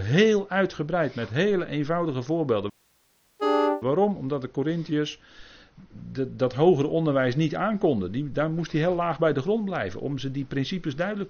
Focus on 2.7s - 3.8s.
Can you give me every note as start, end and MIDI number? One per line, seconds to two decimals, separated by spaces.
3.41 3.72 62
3.41 3.72 67
3.41 3.67 68